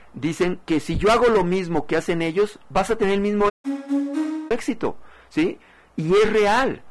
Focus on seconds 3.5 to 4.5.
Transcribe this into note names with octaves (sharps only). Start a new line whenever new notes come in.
C#4
C#4
D#4